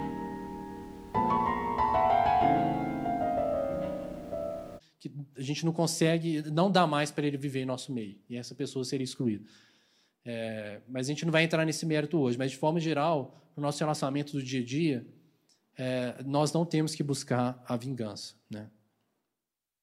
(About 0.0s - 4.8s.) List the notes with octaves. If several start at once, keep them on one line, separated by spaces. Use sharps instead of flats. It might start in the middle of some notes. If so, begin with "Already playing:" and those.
Already playing: F#2 D#3 G3 A#3 D#4 G#5 A#5
A#2 F3 G#3 B3 A5 B5
B5 C#6
A#5 C6
A5 B5
E5 F#5
F5 G5
F#5 G#5
C#3 E3 A3 C4 D#4 F5 G5
F5 G5
D#5 F5
D5 E5
C#5 D#5
D#3 F#3 B3 D4
D5 E5